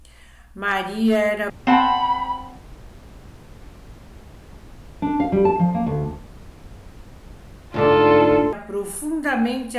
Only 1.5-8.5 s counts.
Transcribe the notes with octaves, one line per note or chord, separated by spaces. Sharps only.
C4 F#5 A5 B5
D4
F5
G3
A5
F3
A#3
D2
D2 G#2 D4 F4 A4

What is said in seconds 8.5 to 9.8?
profundamente